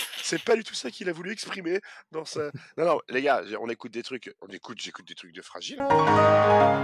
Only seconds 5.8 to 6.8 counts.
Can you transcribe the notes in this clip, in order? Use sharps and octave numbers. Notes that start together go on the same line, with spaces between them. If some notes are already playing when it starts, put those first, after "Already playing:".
Already playing: C#4
D#3 A#5
C#6
G#2 A#5
D#5
D#4
G#3
G#5
C#3 F5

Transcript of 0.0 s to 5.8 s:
C'est pas du tout ça qu'il a voulu exprimer dans sa. Non, non, les gars, on écoute des trucs, on écoute, j'écoute des trucs de fragile,